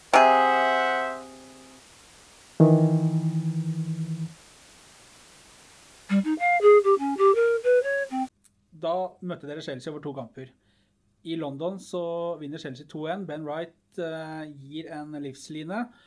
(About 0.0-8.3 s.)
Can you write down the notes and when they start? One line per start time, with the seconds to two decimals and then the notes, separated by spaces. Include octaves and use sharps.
0.13 C3 G#4 C5 E5 F#5
2.60 D#3 E3
6.09 G3
6.24 D#4
6.39 F5
6.61 G#4
6.83 G4
6.98 C#4
7.17 G4
7.34 A#4
7.63 B4
7.83 C#5
8.10 C4